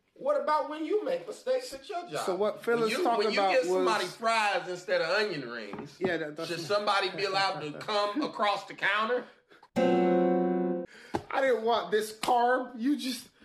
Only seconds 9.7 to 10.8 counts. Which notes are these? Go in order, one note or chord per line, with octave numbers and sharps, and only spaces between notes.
F3 F#3 A3 B3 C4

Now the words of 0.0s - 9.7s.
What about when you make mistakes at your job? So what Phil when is you, talking when you about give somebody was- fries instead of onion rings, Yeah, that- should somebody be allowed to come across the counter